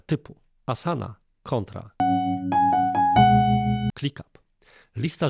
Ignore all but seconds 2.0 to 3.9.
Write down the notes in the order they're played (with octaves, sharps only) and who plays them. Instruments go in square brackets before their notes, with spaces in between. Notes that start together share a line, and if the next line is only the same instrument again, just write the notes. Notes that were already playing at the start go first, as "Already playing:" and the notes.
Already playing: [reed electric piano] G#2 F#3 C#4 [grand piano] F#5
[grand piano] G#5
F#5
G#5
[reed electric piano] C#2 B2 G#3 [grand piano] F#5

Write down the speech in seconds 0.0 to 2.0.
typu Asana kontra